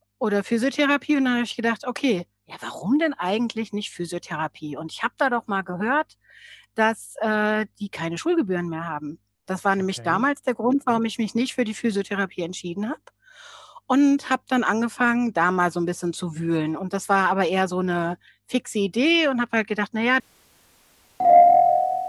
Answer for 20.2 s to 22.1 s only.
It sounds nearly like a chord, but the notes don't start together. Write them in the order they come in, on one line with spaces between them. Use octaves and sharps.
F#5 F5 D#5